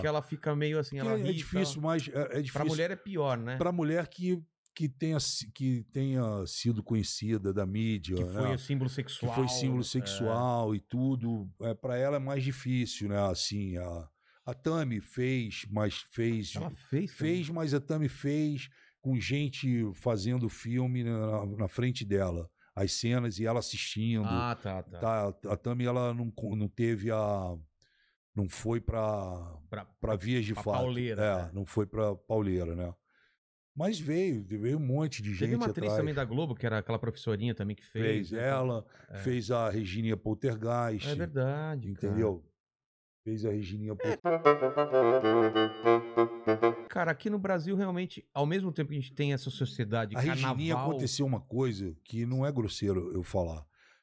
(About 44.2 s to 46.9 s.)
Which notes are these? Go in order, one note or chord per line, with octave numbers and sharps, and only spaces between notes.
F3
E3
D3
C3
D3
C3
A#2
C3
A2
A#2
A2
A2
A#2
A#2
A2
A#2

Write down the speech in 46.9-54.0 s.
cara, aqui no Brasil, realmente, ao mesmo tempo que a gente tem essa sociedade a Regininha carnaval... aconteceu uma coisa que não é grosseiro eu falar.